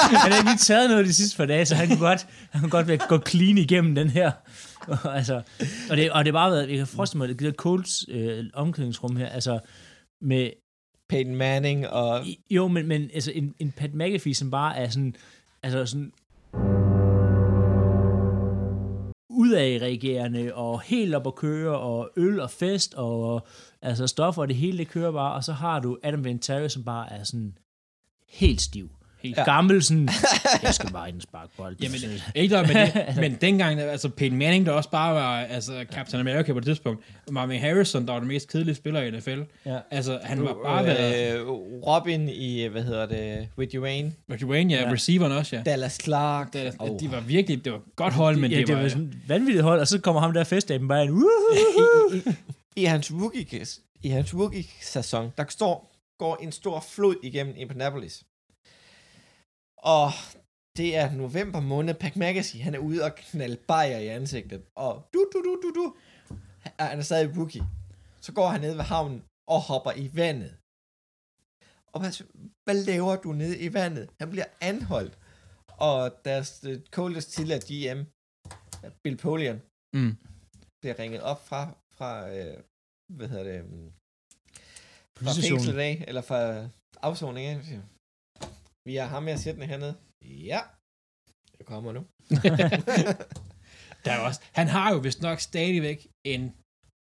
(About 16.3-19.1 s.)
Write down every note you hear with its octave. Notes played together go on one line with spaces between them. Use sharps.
B1 G2